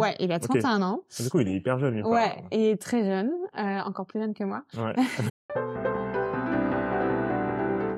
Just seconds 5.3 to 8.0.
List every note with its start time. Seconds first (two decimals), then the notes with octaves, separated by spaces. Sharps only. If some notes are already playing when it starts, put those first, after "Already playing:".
5.50 D5
5.55 B2 A4 C5
5.75 C2
5.85 A4 C5
5.95 C2
6.14 G3 G4 B4
6.33 B2 C4
6.46 E4
6.52 C2 D4
6.72 C2 D4
6.90 G3 F#4
7.00 C4 E4
7.10 B2
7.29 C2 D4 F#4
7.49 C2
7.59 E4 G4
7.68 G3
7.80 A4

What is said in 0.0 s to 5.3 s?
Ouais, il a 31 ans. Du coup il est hyper jeune. Lui, ouais, il est très jeune, euh, encore plus jeune que moi. Ouais.